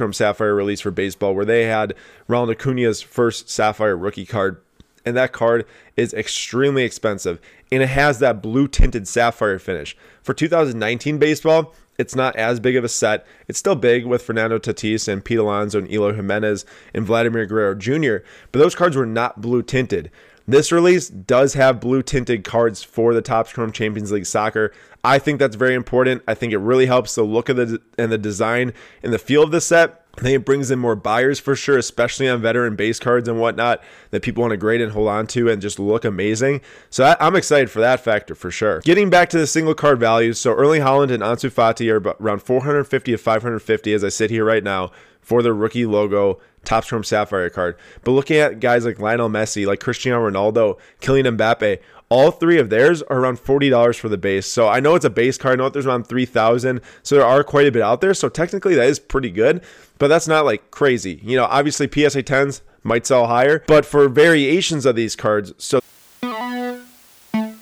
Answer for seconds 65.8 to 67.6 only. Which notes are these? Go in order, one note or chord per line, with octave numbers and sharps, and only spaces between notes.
B3
A3
B3
A3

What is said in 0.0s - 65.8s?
Chrome Sapphire release for baseball where they had Ronald Acuna's first Sapphire rookie card. And that card is extremely expensive. And it has that blue tinted sapphire finish. For 2019 baseball, it's not as big of a set. It's still big with Fernando Tatis and Pete Alonso and Eloy Jimenez and Vladimir Guerrero Jr., but those cards were not blue tinted. This release does have blue tinted cards for the Topps Chrome Champions League Soccer. I think that's very important. I think it really helps the look of the and the design and the feel of the set. I think it brings in more buyers for sure, especially on veteran base cards and whatnot that people want to grade and hold on to and just look amazing. So I, am excited for that factor for sure. Getting back to the single card values, so Erling Haaland and Ansu Fati are around 450 to 550 as I sit here right now for the rookie logo Topps Chrome Sapphire card. But looking at guys like Lionel Messi, like Cristiano Ronaldo, Kylian Mbappe, all three of theirs are around $40 for the base. So I know it's a base card. I know there's around 3000 So there are quite a bit out there. So technically that is pretty good, but that's not like crazy. You know, obviously PSA 10s might sell higher, but for variations of these cards, so